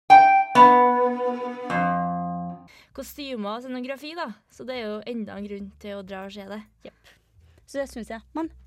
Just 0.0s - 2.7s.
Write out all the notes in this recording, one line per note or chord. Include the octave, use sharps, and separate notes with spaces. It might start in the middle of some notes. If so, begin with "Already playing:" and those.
G5
B3
F2